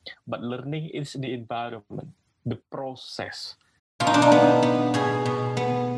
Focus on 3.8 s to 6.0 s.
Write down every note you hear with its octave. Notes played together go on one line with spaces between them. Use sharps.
B2 F4
D#4
D4
D#4
B3
B3
B2 G#4
B2
B3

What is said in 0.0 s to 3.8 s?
But learning is the environment, the process.